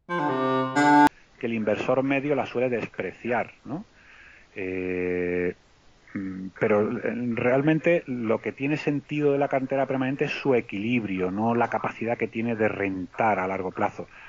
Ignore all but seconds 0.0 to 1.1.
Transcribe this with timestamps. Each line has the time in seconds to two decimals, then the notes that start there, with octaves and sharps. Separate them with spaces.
0.10 F3
0.20 D3
0.29 C3
0.76 D3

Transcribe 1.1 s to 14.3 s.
que el inversor medio la suele despreciar, ¿no? Eh, pero eh, realmente lo que tiene sentido de la cartera permanente es su equilibrio, no la capacidad que tiene de rentar a largo plazo.